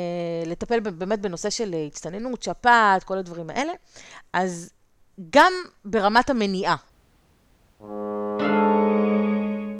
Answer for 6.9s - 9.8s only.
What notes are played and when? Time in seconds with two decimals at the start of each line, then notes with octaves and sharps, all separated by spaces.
7.82 G#2
8.39 G#3 D4 A4 C#5 F5